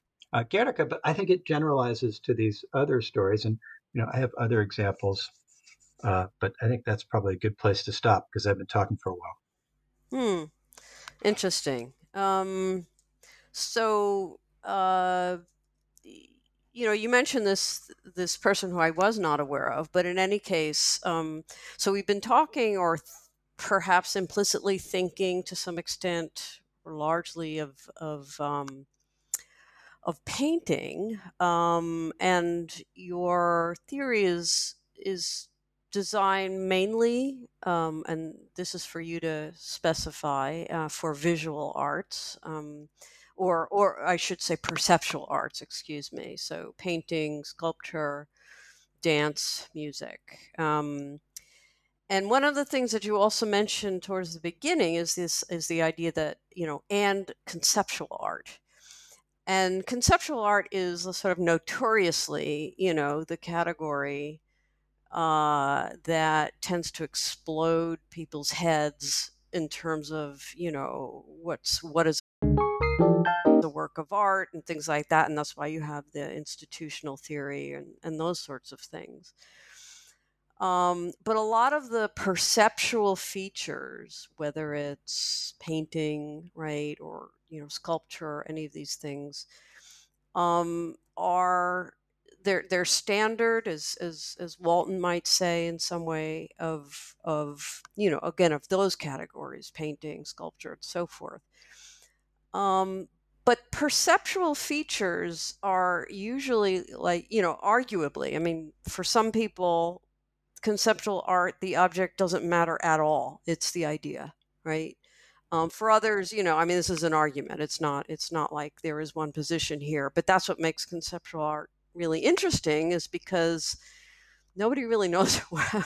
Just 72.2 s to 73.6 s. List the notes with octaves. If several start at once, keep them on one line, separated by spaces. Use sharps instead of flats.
C#2 D3 G#3
G#4 C#6
C#2 A#4 D#6 C7
E3 F3 G4 A4 D5
F5 A5 G6
A#3 C#4 D#4 G4 A#4 D#5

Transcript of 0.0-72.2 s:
uh, Guernica. But I think it generalizes to these other stories. And, you know, I have other examples, uh, but I think that's probably a good place to stop because I've been talking for a while. Hmm. Interesting. Um, so uh, you know, you mentioned this this person who I was not aware of, but in any case, um, so we've been talking, or th- perhaps implicitly thinking to some extent, or largely of of um, of painting, um, and your theory is is designed mainly, um, and this is for you to specify uh, for visual arts. Um, or or I should say perceptual arts, excuse me. So painting, sculpture, dance, music. Um, and one of the things that you also mentioned towards the beginning is this is the idea that you know and conceptual art and conceptual art is sort of notoriously you know the category uh, that tends to explode people's heads in terms of you know what's what is